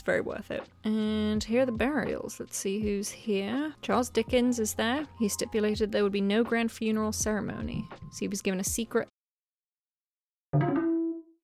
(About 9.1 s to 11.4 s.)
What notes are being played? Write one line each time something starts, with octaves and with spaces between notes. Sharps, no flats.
D3
F4
C#4
E4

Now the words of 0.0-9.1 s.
very worth it. And here are the burials. Let's see who's here. Charles Dickens is there. He stipulated there would be no grand funeral ceremony, so he was given a secret